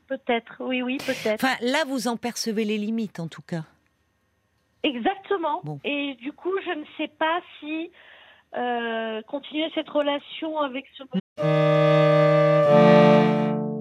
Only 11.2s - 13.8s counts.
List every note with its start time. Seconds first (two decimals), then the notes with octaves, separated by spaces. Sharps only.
11.40 D#3 D5
12.68 D3 F3 A3